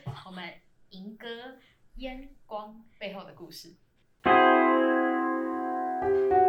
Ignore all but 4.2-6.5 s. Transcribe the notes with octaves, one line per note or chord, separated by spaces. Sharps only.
C4 E4 F#4 G#4 C5
G4
F#4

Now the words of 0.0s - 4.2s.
我们银歌烟光背后的故事。